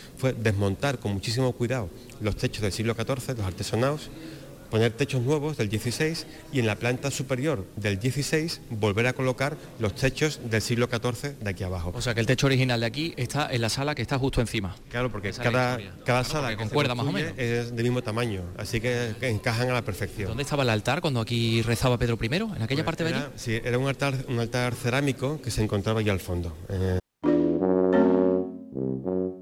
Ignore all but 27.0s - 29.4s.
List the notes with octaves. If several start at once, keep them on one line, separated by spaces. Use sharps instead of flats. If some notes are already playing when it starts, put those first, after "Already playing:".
E2 D4 F4 D5
F#2
A3 C4 C#5
C2
F#2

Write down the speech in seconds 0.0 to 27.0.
fue desmontar con muchísimo cuidado los techos del siglo XIV, los artesonados, poner techos nuevos del 16 y en la planta superior del 16 volver a colocar los techos del siglo XIV de aquí abajo. O sea que el techo original de aquí está en la sala que está justo encima. Claro, porque cada, cada sala concuerda más o menos. es del mismo tamaño, así que, encajan a la perfección. ¿Dónde estaba el altar cuando aquí rezaba Pedro I? ¿En aquella pues parte de allí? Sí, era un altar, un altar cerámico que se encontraba allí al fondo,